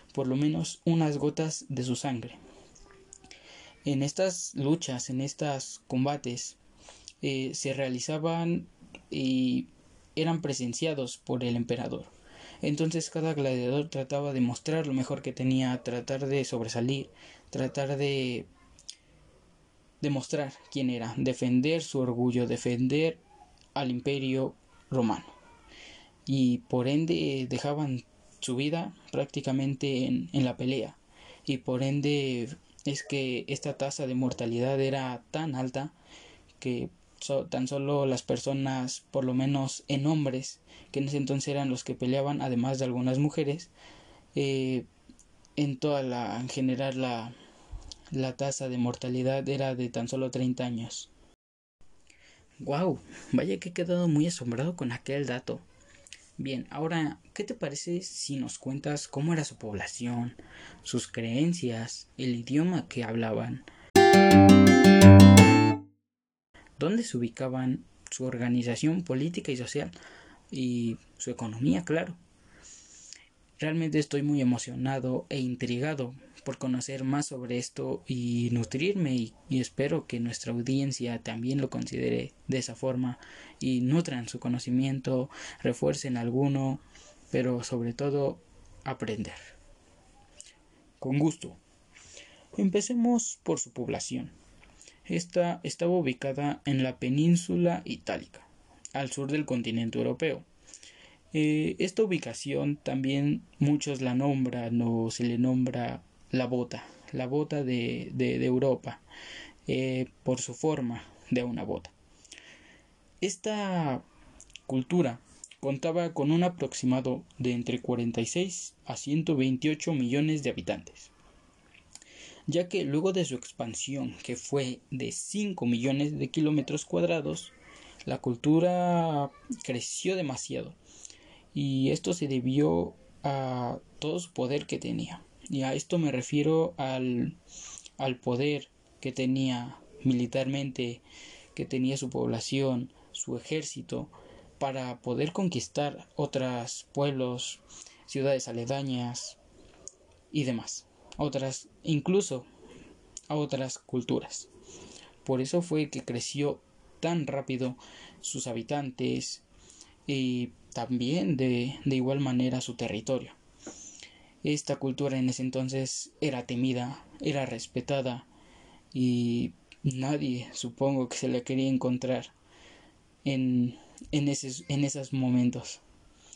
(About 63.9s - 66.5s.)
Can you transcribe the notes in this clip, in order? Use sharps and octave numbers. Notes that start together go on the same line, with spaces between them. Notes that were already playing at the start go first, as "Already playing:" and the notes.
F4 G4
G3
G2
C4
F4
G3
G2
C4
A2 A4